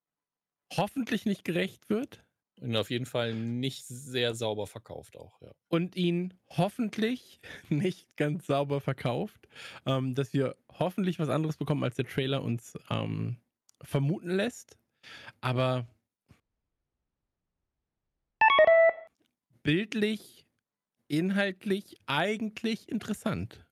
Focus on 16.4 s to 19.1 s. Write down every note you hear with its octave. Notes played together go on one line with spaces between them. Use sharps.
A5
C#6
D#5
E5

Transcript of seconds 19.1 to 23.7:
bildlich, inhaltlich eigentlich interessant.